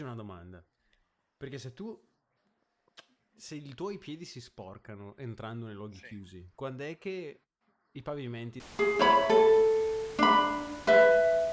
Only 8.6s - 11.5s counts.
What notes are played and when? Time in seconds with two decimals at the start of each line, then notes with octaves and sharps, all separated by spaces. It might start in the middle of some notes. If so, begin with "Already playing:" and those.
8.79 G#4
8.99 E4 C#5 B5
9.30 A4
10.19 D4 B5
10.87 B4 E5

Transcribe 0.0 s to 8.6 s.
una domanda. Perché se tu... Se i tuoi piedi si sporcano entrando nei luoghi Sì. chiusi, quando è che i pavimenti